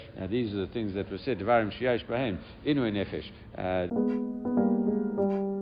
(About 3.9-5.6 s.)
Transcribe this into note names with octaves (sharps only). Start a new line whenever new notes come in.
A#3
G#3 B3
B3
G3 A#3
G#3
G3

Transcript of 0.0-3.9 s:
uh, these are the things that were said, Devarim Shiyash Bahem, Inu Nefesh.